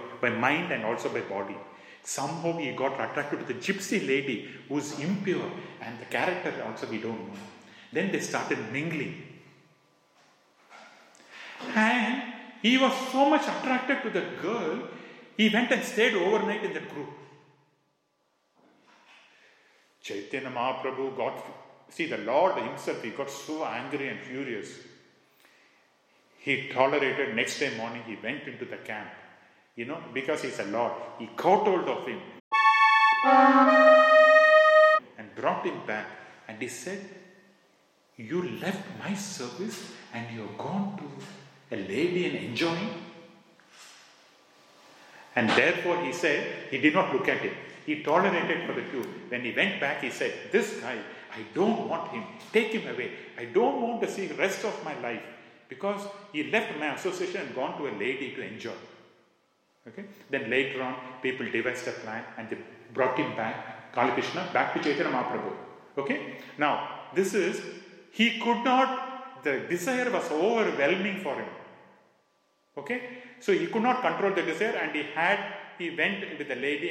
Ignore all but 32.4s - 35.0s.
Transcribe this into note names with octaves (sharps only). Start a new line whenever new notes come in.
A5 C#6
C4 C#4
D#5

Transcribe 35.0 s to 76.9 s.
and brought him back. And he said, You left my service and you're gone to a lady and enjoying? And therefore, he said, he did not look at it. He tolerated for the two. When he went back, he said, This guy, I don't want him. Take him away. I don't want to see the rest of my life because he left my association and gone to a lady to enjoy. Okay? Then later on, people devised a plan and they brought him back, Kala Krishna, back to Chaitanya Mahaprabhu. Okay? Now, this is, he could not, the desire was overwhelming for him. Okay? So he could not control the desire and he had, he went with the lady